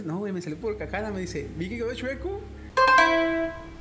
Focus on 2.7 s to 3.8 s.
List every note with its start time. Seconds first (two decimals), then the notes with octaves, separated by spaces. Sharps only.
2.77 C5
2.88 C5
2.98 E4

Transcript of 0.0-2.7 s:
No, güey, me salió por cajada. Me dice, vi que quedó chueco.